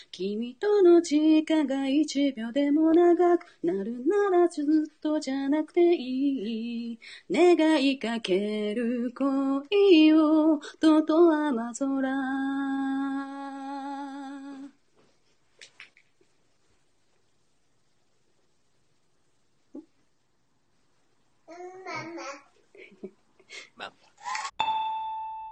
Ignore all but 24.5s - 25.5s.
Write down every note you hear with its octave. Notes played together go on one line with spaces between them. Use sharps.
A5